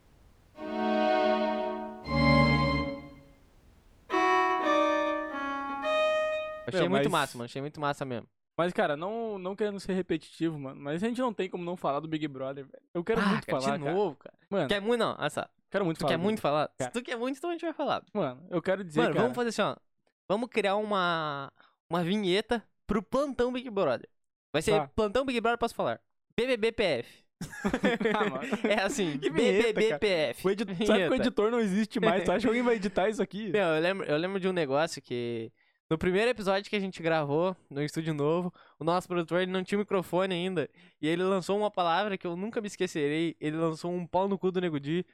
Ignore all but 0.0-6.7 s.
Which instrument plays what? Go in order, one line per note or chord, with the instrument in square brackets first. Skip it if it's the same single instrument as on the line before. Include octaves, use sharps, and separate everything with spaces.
[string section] A3 D#4 F#4
C#2 D3 A#3 C#4 C6
[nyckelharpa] E4 F#4
D#4 D5
C#4
D#5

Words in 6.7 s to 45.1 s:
Achei Meu, muito mas- massa, mano. Achei muito massa mesmo. Mas, cara, não, não querendo ser repetitivo, mano, mas a gente não tem como não falar do Big Brother, velho. Eu quero ah, muito cara, falar, de cara. novo, cara. Mano, Quer muito, não. Olha só. quero muito Tu falar. quer do- muito falar? Cara. Se tu quer muito, então a gente vai falar. Mano, eu quero dizer, Mano, cara... vamos fazer assim, ó. Vamos criar uma, uma vinheta pro plantão Big Brother. Vai ser Tá. plantão Big Brother, posso falar. BBBPF. Ah, é assim, BBBPF. Edit... Sabe que o editor não existe mais, tu acha que alguém vai editar isso aqui? Meu, eu lembro, eu lembro de um negócio que. No primeiro episódio que a gente gravou no estúdio novo, o nosso produtor ele não tinha microfone ainda. E ele lançou uma palavra que eu nunca me esquecerei. Ele lançou um pau no cu do Nego Di.